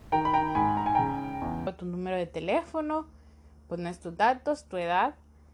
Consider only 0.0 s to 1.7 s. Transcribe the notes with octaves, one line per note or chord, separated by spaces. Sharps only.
D#3 G5 A#5
B5
G5 A#5
G#2 G#5 B5
A#5
G#5
C#3 G5 A#5
E2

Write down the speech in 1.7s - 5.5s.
o tu número de teléfono, pones tus datos, tu edad,